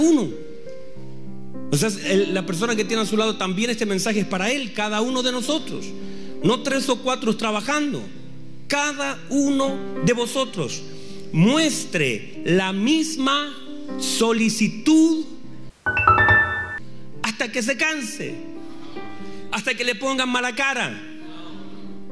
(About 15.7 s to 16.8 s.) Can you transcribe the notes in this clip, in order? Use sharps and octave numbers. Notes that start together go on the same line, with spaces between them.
F#6
E7
E6
A6
A6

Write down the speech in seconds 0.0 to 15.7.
uno, o sea, la persona que tiene a su lado también este mensaje es para él, cada uno de nosotros, no tres o cuatro trabajando, cada uno de vosotros muestre la misma solicitud